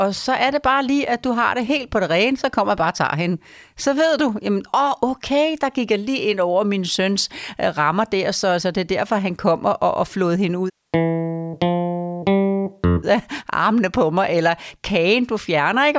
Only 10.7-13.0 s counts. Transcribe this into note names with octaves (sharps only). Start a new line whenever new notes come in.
E3
F3
G3
F2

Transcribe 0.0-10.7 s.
Og så er det bare lige, at du har det helt på det rene, så kommer bare og tager hende så ved du, jamen, åh, okay, der gik jeg lige ind over min søns øh, rammer der, så, så det er derfor, han kommer og, og flåede hende ud